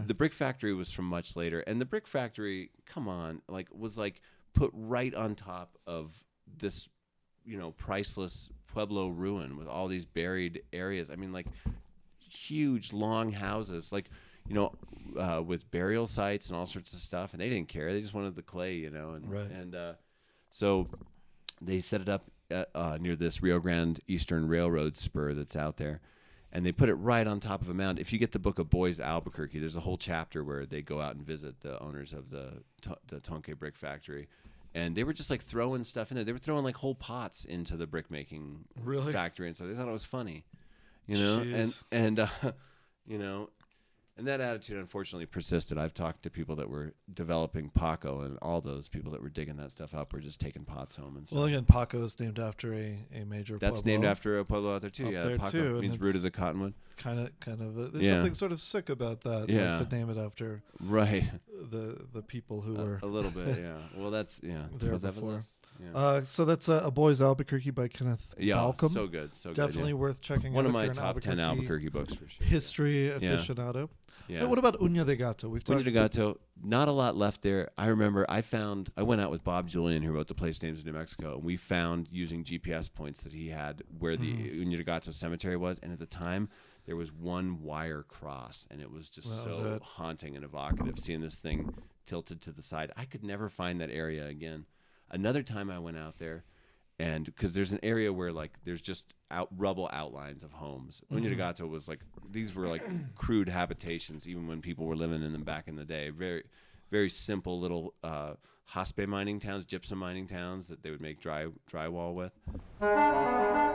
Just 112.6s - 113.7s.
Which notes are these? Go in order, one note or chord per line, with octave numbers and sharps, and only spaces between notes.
G#3
D4
C#3
B3
G#3
D4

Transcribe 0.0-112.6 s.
the brick factory was from much later, and the brick factory, come on, like was like put right on top of this, you know, priceless pueblo ruin with all these buried areas. I mean, like huge, long houses, like you know, uh, with burial sites and all sorts of stuff, and they didn't care. They just wanted the clay, you know, and Right. and uh, so they set it up uh, uh, near this Rio Grande Eastern Railroad spur that's out there, and they put it right on top of a mound. If you get the book of Boys Albuquerque, there's a whole chapter where they go out and visit the owners of the the Tunque Brick Factory, and they were just like throwing stuff in there. They were throwing like whole pots into the brick making Really? factory, and so they thought it was funny, you know, Jeez. and and uh, you know. And that attitude, unfortunately, persisted. I've talked to people that were developing Paa-Ko, and all those people that were digging that stuff up were just taking pots home and stuff. well, again, Paa-Ko is named after a, a major. That's named after a pueblo out there too. Yeah, there, Paa-Ko too, means root of the cottonwood. kind of kind of. A, there's Yeah. something sort of sick about that. like, to name it after Right, the the people who a, were. a little bit. Yeah. Well, that's yeah. There before. Yeah. Uh, so that's uh, a boys Albuquerque by Kenneth yeah. Balcomb. So good. So Definitely good. worth checking. One out. of my top ten Albuquerque books for sure. history Yeah. aficionado. Yeah. Hey, what about Uña de Gato? We've talked. de Gato, not a lot left there. I remember I found I went out with Bob Julyan, who wrote the place names of New Mexico, and we found using GPS points that he had where the Mm-hmm. Uña de Gato cemetery was, and at the time there was one wire cross, and it was just was so it. haunting and evocative seeing this thing tilted to the side. I could never find that area again. Another time I went out there, and because there's an area where like there's just out rubble outlines of homes. Uña de Gato was like these were like crude habitations, even when people were living in them back in the day. Very, very simple little uh, hospe mining towns, gypsum mining towns that they would make dry drywall with.